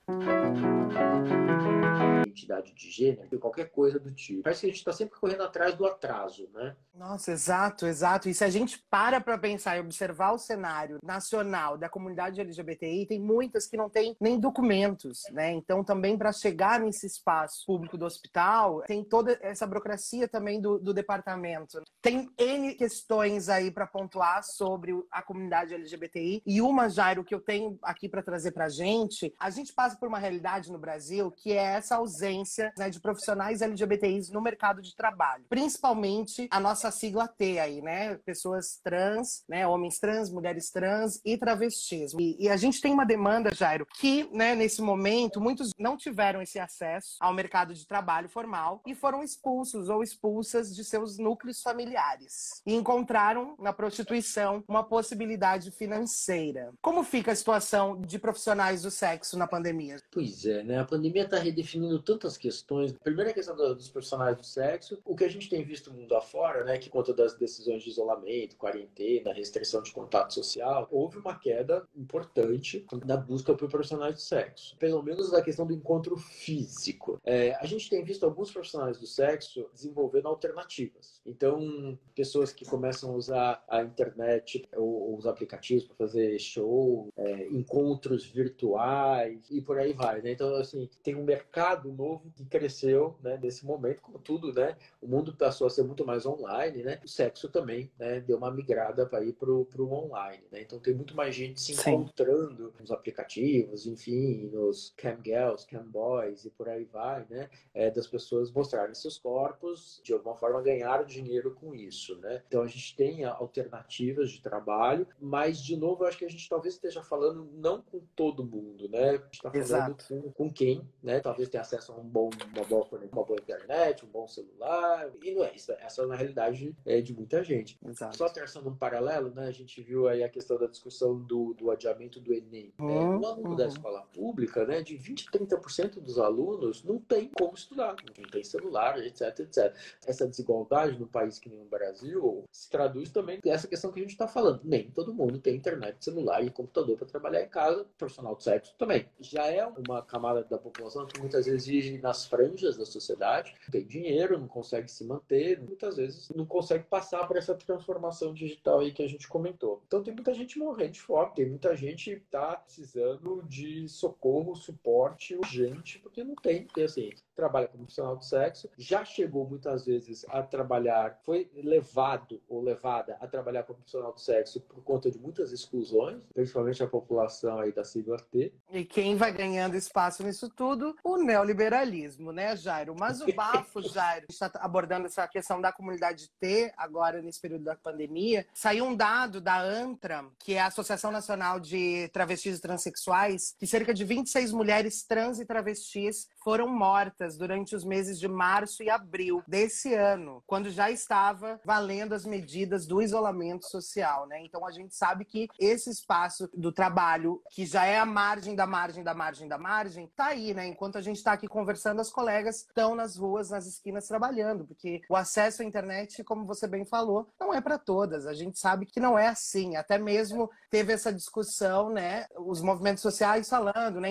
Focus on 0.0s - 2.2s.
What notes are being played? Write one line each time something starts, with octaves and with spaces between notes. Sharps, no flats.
F#3
E4 C#5 E5
B2
F#3 E4 G#4
G#3
C#4 F#4 E5
C#3
F#3 E4
E3
G#3 E4
E3
G#3 B3 E4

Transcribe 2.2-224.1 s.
identidade de gênero, qualquer coisa do tipo. Parece que a gente está sempre correndo atrás do atraso, né? Nossa, exato, exato. E se a gente para para pensar e observar o cenário nacional da comunidade LGBTI, tem muitas que não têm nem documentos, né? Então, também para chegar nesse espaço público do hospital, tem toda essa burocracia também do, do departamento. Tem N questões aí para pontuar sobre a comunidade LGBTI. E uma, Jairo, que eu tenho aqui para trazer para gente, a gente passa por uma realidade no Brasil que é essa ausência né, de profissionais LGBTIs no mercado de trabalho. Principalmente a nossa sigla T aí, né? Pessoas trans, né? Homens trans, mulheres trans e travestis. E, e a gente tem uma demanda, Jairo, que, né, nesse momento, muitos não tiveram esse acesso ao mercado de trabalho formal e foram expulsos ou expulsas de seus núcleos familiares. E encontraram na prostituição uma possibilidade financeira. Como fica a situação de profissionais do sexo na pandemia? Pois é, né? A pandemia está redefinindo tantas questões. A primeira questão dos profissionais do sexo, o que a gente tem visto mundo afora, né, que conta das decisões de isolamento, quarentena, restrição de contato social, houve uma queda importante na busca por profissionais do sexo. Pelo menos na questão do encontro físico. É, a gente tem visto alguns profissionais do sexo desenvolvendo alternativas. Então, pessoas que começam a usar a internet ou os aplicativos para fazer show, é, encontros virtuais e por aí vai. Né? Então, assim, tem um mercado novo que cresceu né, nesse momento, como tudo, né? O mundo passou a ser muito mais online, né? O sexo também né, deu uma migrada para ir para o online. Né? Então, tem muito mais gente se Sim. encontrando nos aplicativos, enfim, nos cam girls, cam boys e por aí vai, né? É, das pessoas mostrarem seus corpos, de alguma forma ganhar dinheiro com isso, né? Então, a gente tem alternativas de trabalho, mas, de novo, eu acho que a gente talvez esteja falando não com todo mundo, né? A gente está falando com, com, quem, né? Talvez tenha acesso a um bom, uma, boa, uma boa internet, um bom celular, e não é isso. Essa é uma realidade é, de muita gente. Exato. Só traçando um paralelo, né? A gente viu aí a questão da discussão do, do adiamento do Enem. Né? Uhum. Um aluno uhum. da escola pública, né? De 20 a 30% dos alunos não tem como estudar, não tem celular, etc, etc. Essa desigualdade no país que nem o Brasil se traduz também essa questão que a gente está falando. Nem todo mundo tem internet, celular e computador para trabalhar em casa, profissional de sexo também. Já é uma camada da população que muitas vezes vive nas franjas da sociedade, tem dinheiro, não consegue se manter, muitas vezes não consegue passar por essa transformação digital aí que a gente comentou. Então tem muita gente morrendo de fome, tem muita gente que está precisando de socorro, suporte urgente, porque não tem, porque assim, trabalha como profissional de sexo, já chegou muitas vezes a trabalhar, foi levado ou levada a trabalhar como profissional de sexo por conta de muitas exclusões, principalmente a população aí da sigla T. E quem vai ganhando espaço nisso tudo? O neoliberalismo, né, Jairo? Mas o bafo, Jairo, está abordando essa questão da comunidade T agora nesse período da pandemia. Saiu um dado da ANTRA, que é a Associação Nacional de Travestis e Transsexuais, que cerca de 26 mulheres trans e travestis foram mortas durante os meses de março e abril desse ano, quando já estava valendo as medidas do isolamento social, né? Então a gente sabe que esse espaço do trabalho, que já é a margem da margem da margem da margem, tá aí, né? Enquanto a gente está aqui conversando, as colegas estão nas ruas, nas esquinas trabalhando, porque o acesso à internet, como você bem falou, não é para todas. A gente sabe que não é assim. Até mesmo teve essa discussão, né? Os movimentos sociais falando, né?